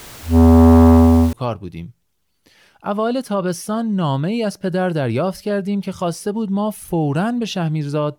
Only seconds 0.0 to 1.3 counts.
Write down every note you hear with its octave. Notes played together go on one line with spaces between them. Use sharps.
E2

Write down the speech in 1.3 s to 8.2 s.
کار بودیم. اوایل تابستان نامه ای از پدر دریافت کردیم که خواسته بود ما فوراً به شهمیرزاد